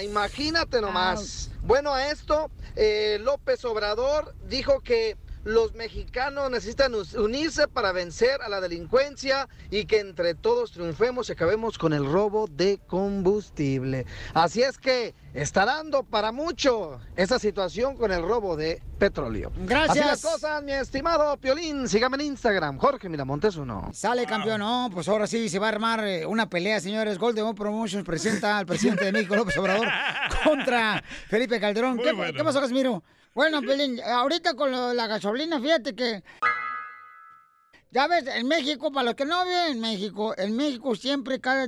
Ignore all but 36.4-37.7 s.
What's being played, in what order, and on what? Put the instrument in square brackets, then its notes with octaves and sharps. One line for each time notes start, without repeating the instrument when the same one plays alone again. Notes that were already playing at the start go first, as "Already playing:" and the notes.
[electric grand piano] D#6 E6 F#6 G#6 B6 C7